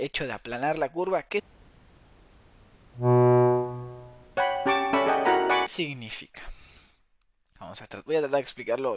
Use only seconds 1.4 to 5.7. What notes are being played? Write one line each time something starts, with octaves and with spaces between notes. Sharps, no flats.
B2
C#5 F#5 G5 B5
C#4 G4 A5 C#6 D6
C#4 A4 D5 E5 B5 C#6
G#4 A4 D5 D#5 F#5 G5
E4 F#4 A#4 F#5 A#5 B5
D5 F#5 G#5 B5 C#6 D6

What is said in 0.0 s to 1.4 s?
hecho de aplanar la curva, ¿qué